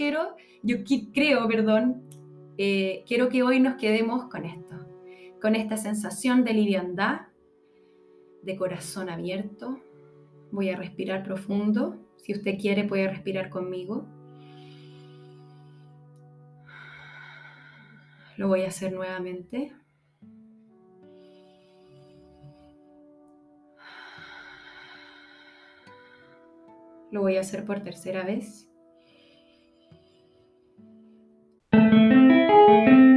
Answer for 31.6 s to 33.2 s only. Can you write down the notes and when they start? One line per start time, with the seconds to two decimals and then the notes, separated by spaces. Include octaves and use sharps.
31.73 A3
31.92 A3
32.11 C4
32.30 E4
32.49 G#4
32.68 A3
32.87 C4